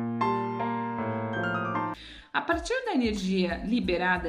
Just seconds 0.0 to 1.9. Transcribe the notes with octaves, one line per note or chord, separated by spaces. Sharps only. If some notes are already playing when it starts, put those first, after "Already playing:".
Already playing: A#2
G3 A5 C6
A#3
A2
F3 G6
F6
D#6
D6
D#4 A5 C6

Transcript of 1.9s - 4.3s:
A partir da energia liberada